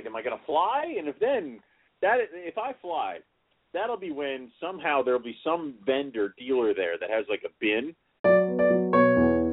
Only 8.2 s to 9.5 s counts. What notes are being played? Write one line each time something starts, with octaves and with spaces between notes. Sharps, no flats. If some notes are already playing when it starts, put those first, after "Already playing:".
F#3 D5
B3
D5
F#3
B2 C#5
E2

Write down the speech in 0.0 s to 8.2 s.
Am I going to fly? And if then that, if I fly, that'll be when somehow there'll be some vendor dealer there that has like a bin